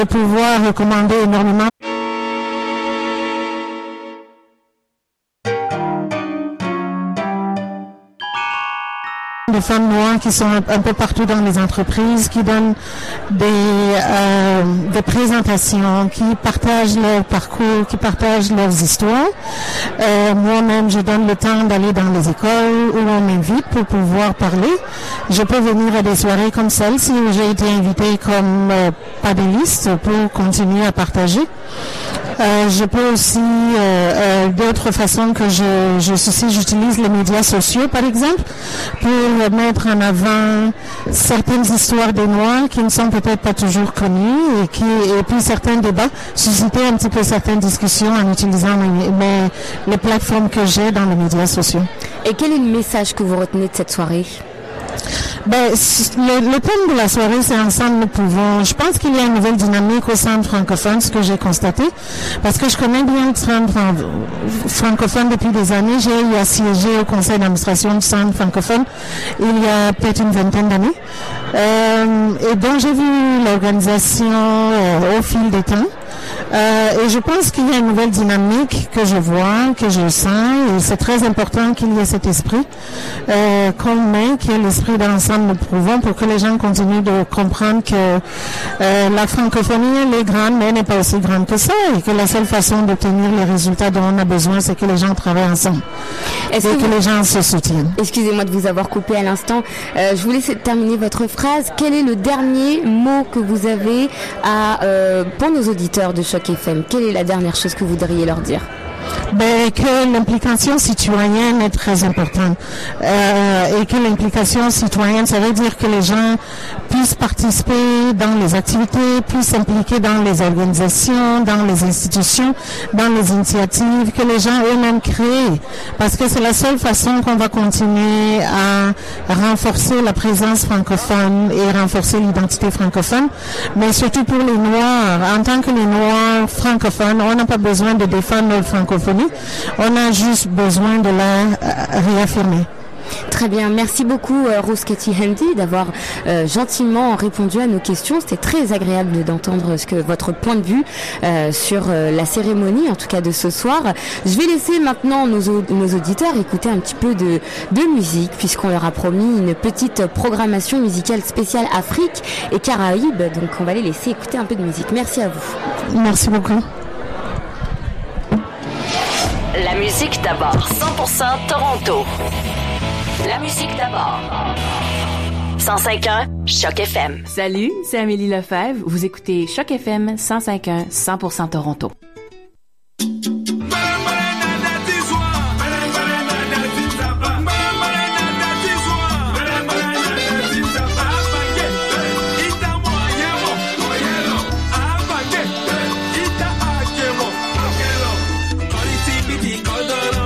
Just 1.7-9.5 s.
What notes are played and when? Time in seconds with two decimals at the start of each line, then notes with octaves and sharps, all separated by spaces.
1.81 A#3 C#4 E4 A4 A#4 C#5
5.45 C#4 G4 A#4
5.71 D#3 G3 F4
6.11 D4 D#4 F#4
6.60 F#3 C#4 F4
7.17 G3 E4 G4
7.56 D4
8.20 G#5 B5 G#6 G7
8.34 A#5 D6 F#6 C#7 D#7 E7
8.51 C#6 F7
9.04 E6 A#6